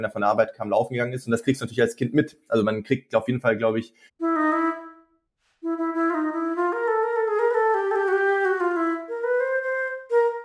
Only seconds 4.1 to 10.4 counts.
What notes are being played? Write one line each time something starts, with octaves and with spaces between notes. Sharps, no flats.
E4
D#4
E4
E4
E4
E4
F4
D#4
E4
F4
A#4
A4
A#4
A4
G#4
A#4
B4
A4
G4
A4
G4
F#4
G4
F#4
F4
E4
A#4
B4
C5
C5
A#4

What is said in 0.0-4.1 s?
wenn er von der Arbeit kam, laufen gegangen ist. Und das kriegst du natürlich als Kind mit. Also man kriegt auf jeden Fall, glaube ich,